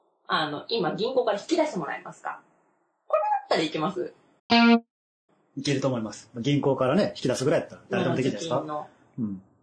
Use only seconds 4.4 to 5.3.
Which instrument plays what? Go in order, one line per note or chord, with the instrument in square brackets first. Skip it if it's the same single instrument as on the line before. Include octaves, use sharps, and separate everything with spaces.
[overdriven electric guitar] A#3